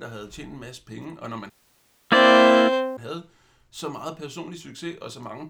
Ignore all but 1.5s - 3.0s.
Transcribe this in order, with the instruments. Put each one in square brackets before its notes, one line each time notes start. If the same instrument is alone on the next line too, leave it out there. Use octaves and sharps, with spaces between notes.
[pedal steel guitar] A#3 E4 D5 [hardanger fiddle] C4 C5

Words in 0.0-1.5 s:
der havde tjent en masse penge. Og når man